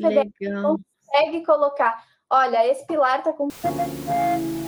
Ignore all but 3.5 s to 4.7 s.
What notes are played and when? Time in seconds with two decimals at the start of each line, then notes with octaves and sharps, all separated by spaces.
3.64 D2 D3 F3 A#3 C#4 F5
3.78 F5
4.08 C#3 E3 A3 C#4 F5